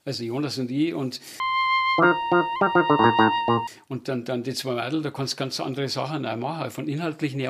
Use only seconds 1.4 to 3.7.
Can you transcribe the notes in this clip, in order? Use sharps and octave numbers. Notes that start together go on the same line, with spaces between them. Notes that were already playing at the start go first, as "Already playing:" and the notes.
Already playing: C6
E3
F3 A#5
F3
C6
G3 A#5
F3
D3
A2
A#2
A2
A#2